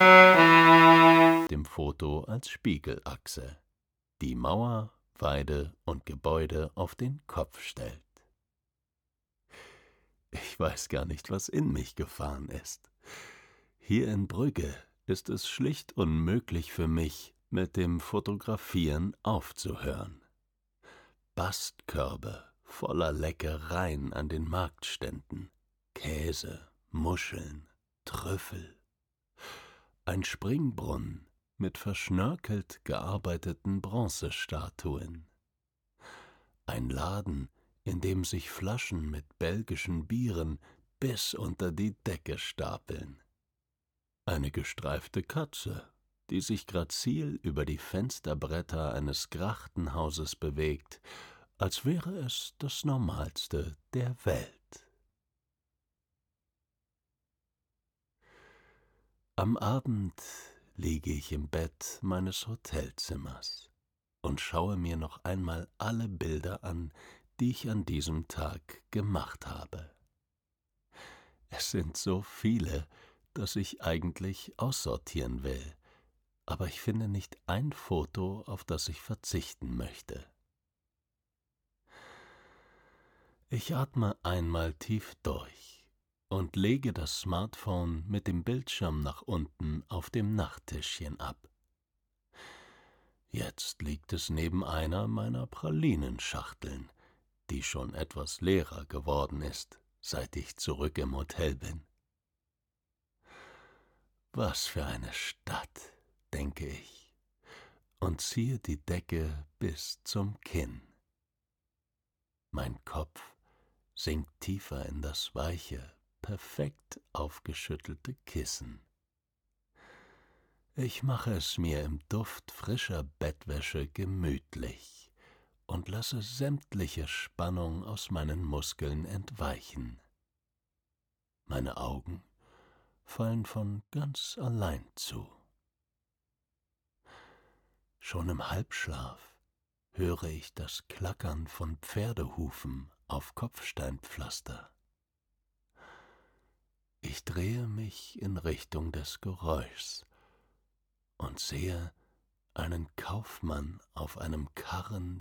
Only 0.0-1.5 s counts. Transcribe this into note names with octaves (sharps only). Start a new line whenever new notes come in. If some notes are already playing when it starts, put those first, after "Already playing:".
Already playing: F#3
E3